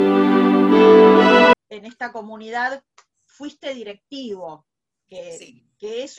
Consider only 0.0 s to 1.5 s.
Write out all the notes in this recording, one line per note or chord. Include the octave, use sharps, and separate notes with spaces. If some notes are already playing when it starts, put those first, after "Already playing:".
Already playing: G3 B3 D4 G4
G3 B3 D4 E4 A4
B4 E5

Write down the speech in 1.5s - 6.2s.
en esta comunidad fuiste directivo, que, es